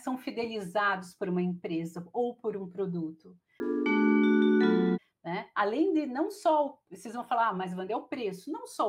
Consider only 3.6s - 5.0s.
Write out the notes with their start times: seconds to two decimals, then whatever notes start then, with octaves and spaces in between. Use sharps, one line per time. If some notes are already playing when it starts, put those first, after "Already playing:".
Already playing: B3 D4 F4 G#4 A4
3.86 A3 D4 F#4
4.23 F#4
4.42 F#4
4.61 F#3 B3 F4 A4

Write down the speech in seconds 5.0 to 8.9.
né? Além de não só, vocês vão falar, ah, mas Wanda, é o preço, não só